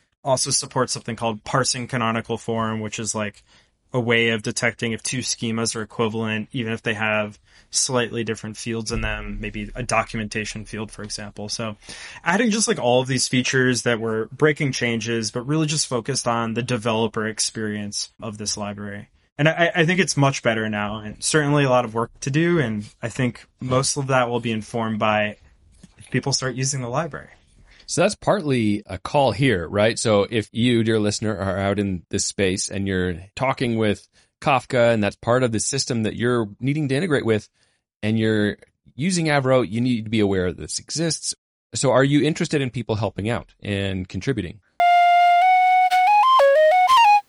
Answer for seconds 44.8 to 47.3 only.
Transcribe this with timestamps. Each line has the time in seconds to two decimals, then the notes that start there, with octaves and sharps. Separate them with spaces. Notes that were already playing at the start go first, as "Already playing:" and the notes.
Already playing: F5
45.42 F#5
45.91 F#5
46.07 G#5
46.23 C6
46.40 C#5
46.56 D#5
46.71 F#5
46.88 C6
46.97 A#5
47.05 G#5